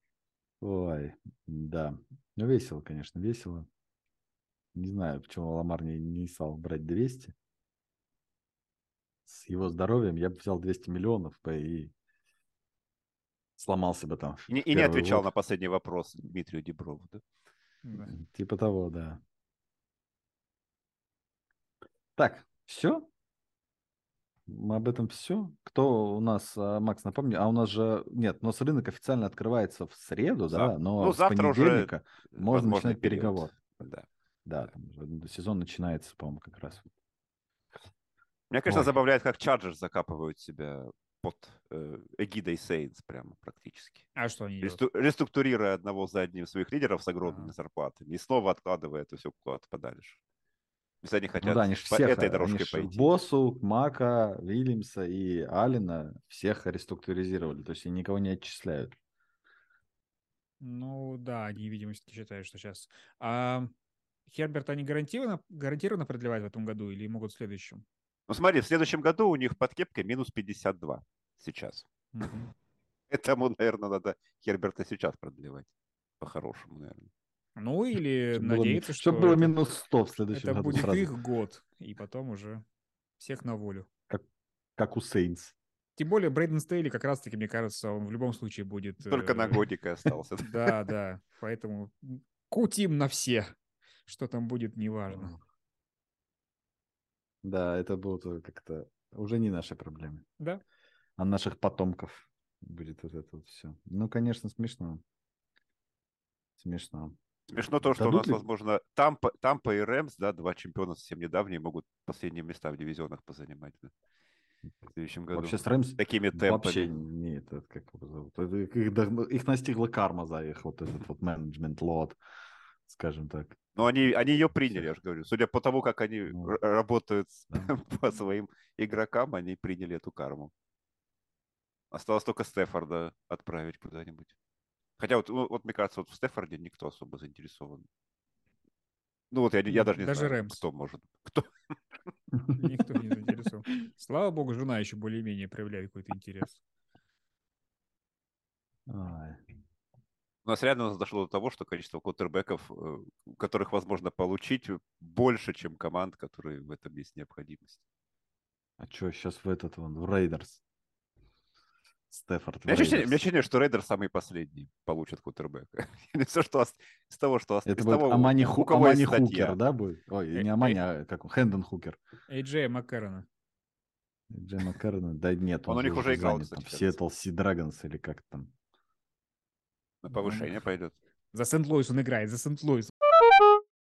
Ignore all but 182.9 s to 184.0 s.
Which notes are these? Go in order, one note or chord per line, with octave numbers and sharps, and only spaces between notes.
D5
E5
A#4
G5
G#4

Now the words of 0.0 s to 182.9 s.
Ой, да. Ну, весело, конечно, весело. Не знаю, почему Ламар не, не стал брать 200. С его здоровьем я бы взял 200 миллионов и сломался бы там. И, не- и не отвечал год. на последний вопрос Дмитрию Деброву. да? Да. Типа того, да. Так, все? Мы об этом все? Кто у нас, а, Макс, напомни, а у нас же, нет, у нас рынок официально открывается в среду, да, Зав- но ну, с завтра уже понедельника можно начинать период. переговор. Да. Да, там уже сезон начинается, по-моему, как раз. Меня, конечно, Ой. забавляет, как Чарджерс закапывают себя под э, эгидой Сейнс прямо практически. А что они делают? Ресту- реструктурируя одного за одним своих лидеров с огромными Ага. зарплатами и снова откладывая это все куда-то подальше. Если они хотят Ну да, они по всех, этой они дорожкой ж пойти. Боссу, Мака, Вильямса и Алина всех реструктуризировали, то есть они никого не отчисляют. Ну да, они, видимо, считают, что сейчас. А Херберт они гарантированно, гарантированно продлевают в этом году или могут в следующем? Ну смотри, в следующем году у них под кепкой минус 52 сейчас. Поэтому, наверное, надо Херберта сейчас продлевать. По-хорошему, наверное. Ну или Чтобы было- надеяться, что чтобы было это, минус 100 в следующем это году будет сразу. их год, и потом уже всех на волю. как у Сейнс. Тем более Брейден Стейли как раз-таки, мне кажется, он в любом случае будет... Только э, на годик и остался. Да, да. Поэтому кутим на все. Что там будет, неважно. Да, это будут как-то уже не наши проблемы, Да. а наших потомков будет вот это вот все. Ну, конечно, смешно. Смешно. Смешно то, что у Дадут нас, ли- возможно, Тампа, Тампа и Рэмс, да, два чемпиона совсем недавние, могут последние места в дивизионах позанимать да, в следующем году. Вообще с Рэмс Такими темпами. вообще не это, как его зовут. Их, их настигла карма за их вот этот вот менеджмент лот, скажем так. Но они, они ее приняли, я же говорю. Судя по тому, как они Ну, р- работают да. по своим игрокам, они приняли эту карму. Осталось только Стефорда отправить куда-нибудь. Хотя вот, вот мне кажется, вот в Стефорде никто особо заинтересован. Ну вот я, я даже не Даже знаю, Рэмс. кто может. Кто? Никто не заинтересован. Слава богу, жена еще более-менее проявляет какой-то интерес. Ай. У нас реально дошло до того, что количество квотербеков, э, которых возможно получить, больше, чем команд, которые в этом есть необходимость. А что сейчас в этот вон, в Рейдерс? Стаффорд. У меня ощущение, у меня Рейдерс. ощущение, что Рейдер самый последний получит квотербека. Не все, что ос- из того, что ос- Это из будет того, Амани, Ху- Амани. Хукер, да, будет? Ой, Э, не Амани, а как он? Хэндон Хукер. Эйджея Маккарона. Джей Маккарон, да нет, Он он, у них же уже играл, кстати, Seattle Sea Dragons или как там. На повышение пойдет. За Сент-Луис он играет, за Сент-Луис.